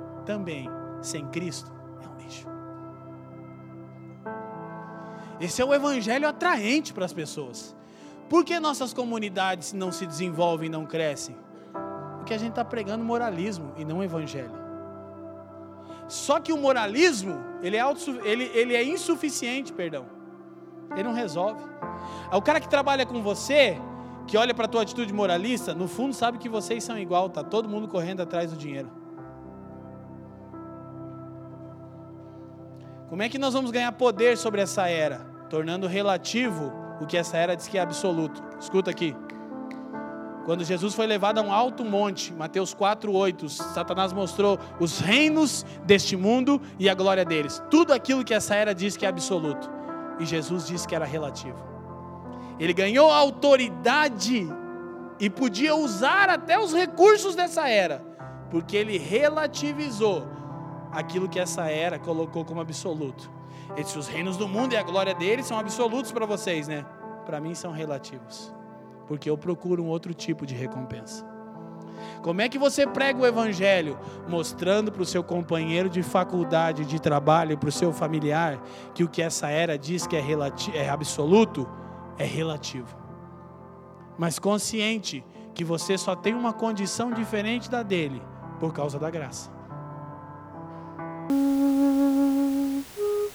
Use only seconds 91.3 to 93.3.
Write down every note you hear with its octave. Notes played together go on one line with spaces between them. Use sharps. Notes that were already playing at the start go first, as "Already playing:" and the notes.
Already playing: C#4
G#4